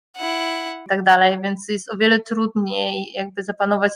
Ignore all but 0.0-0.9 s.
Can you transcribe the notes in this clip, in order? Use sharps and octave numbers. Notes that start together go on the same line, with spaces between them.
E4 F#5